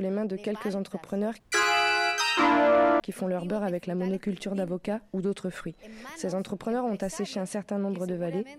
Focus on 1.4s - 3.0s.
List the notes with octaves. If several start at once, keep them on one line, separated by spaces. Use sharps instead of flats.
F4 G#4 E6 F#6 B6 D7
A#5 D#6 E6 G6
A#3 D4 E4 F4